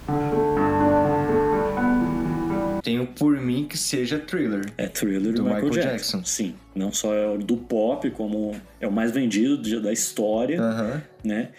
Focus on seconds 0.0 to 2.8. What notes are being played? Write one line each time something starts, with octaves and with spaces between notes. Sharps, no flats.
D3
A3
G2
D4
D3
A3
G3
B3
E3
E3
G3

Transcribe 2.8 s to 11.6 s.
tenho por mim que seja Thriller. É Thriller do, Do Michael, Michael Jackson. Jackson. Sim. Não só é o do pop, como é o mais vendido da história. Aham. né?